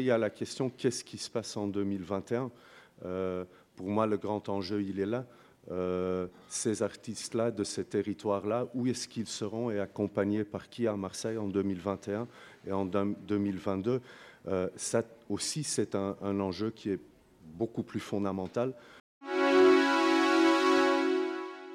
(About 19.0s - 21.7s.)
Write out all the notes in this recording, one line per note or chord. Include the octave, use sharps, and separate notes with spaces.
C#4 E4 F#4